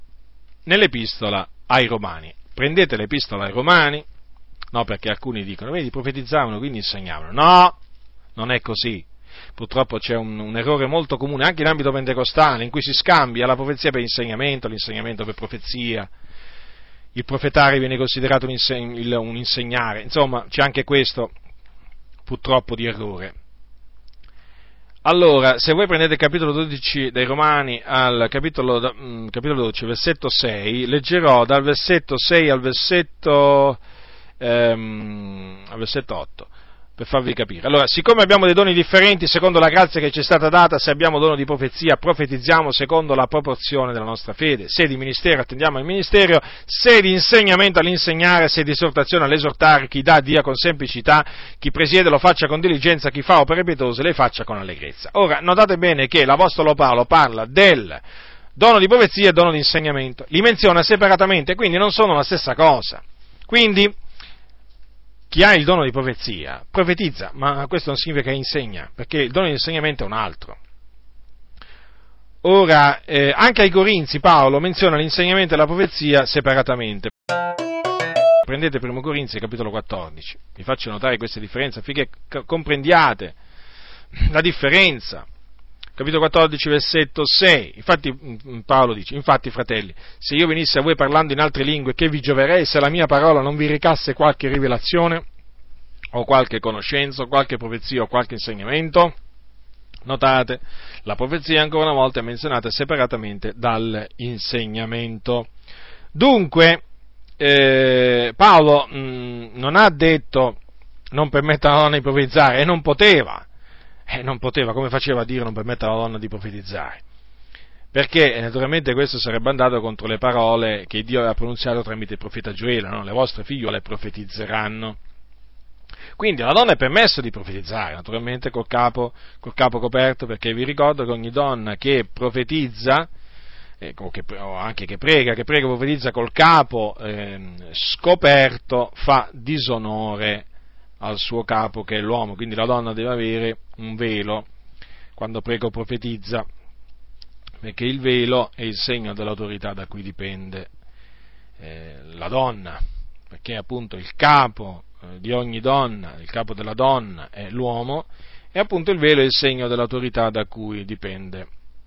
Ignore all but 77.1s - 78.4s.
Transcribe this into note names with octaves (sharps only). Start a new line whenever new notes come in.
F3
E4
F#4
E3
E5